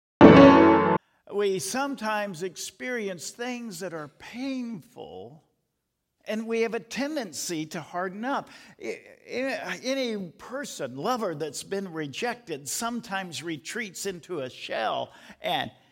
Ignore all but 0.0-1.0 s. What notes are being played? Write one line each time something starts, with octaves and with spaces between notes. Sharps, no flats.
F#2 E3 A3 D4
C#4